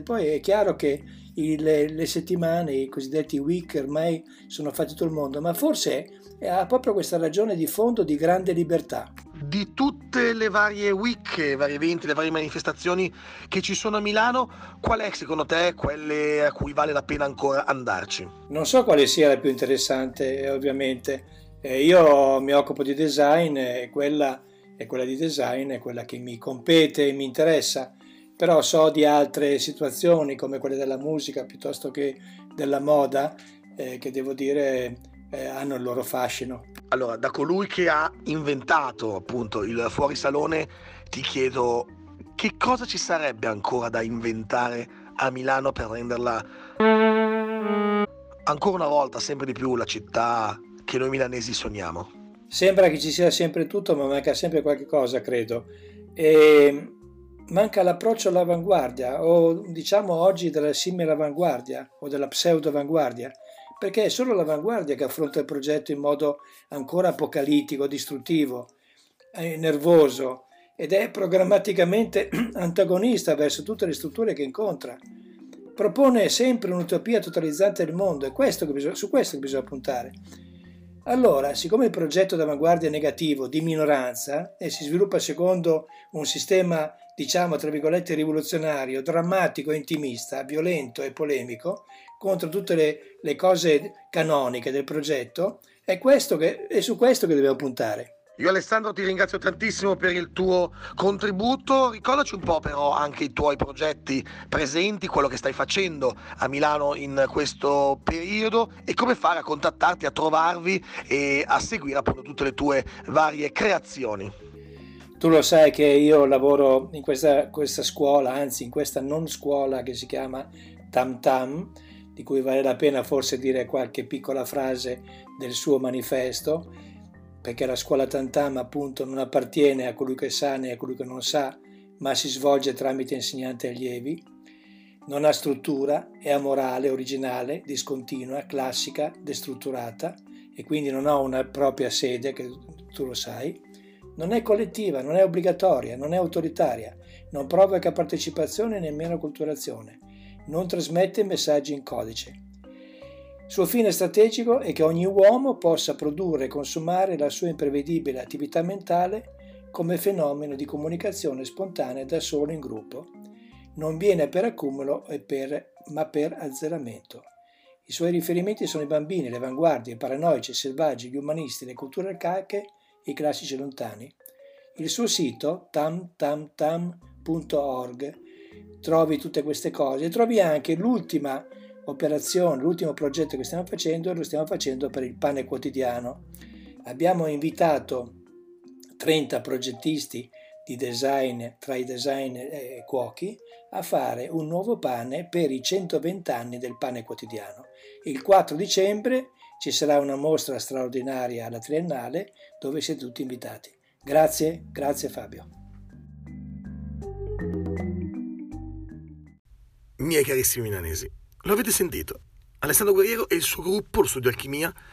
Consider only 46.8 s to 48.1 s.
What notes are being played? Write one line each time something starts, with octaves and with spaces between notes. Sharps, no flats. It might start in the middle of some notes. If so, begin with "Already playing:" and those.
Already playing: A3
G#3